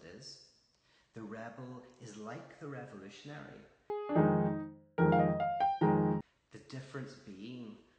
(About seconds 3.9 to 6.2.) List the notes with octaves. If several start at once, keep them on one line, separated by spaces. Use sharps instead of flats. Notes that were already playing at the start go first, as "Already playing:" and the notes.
Already playing: G#4
D4
F2 D#3 G#3 D#4
F2 D#3 G#3 A#4
F5
D#5
F5
G5
F2 D#3 G#3 A#5